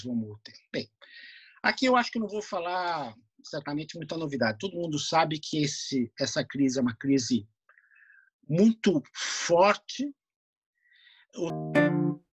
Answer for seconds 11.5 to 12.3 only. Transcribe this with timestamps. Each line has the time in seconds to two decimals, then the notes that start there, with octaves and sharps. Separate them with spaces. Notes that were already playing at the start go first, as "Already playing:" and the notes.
Already playing: D#2
11.75 D3 F3 D4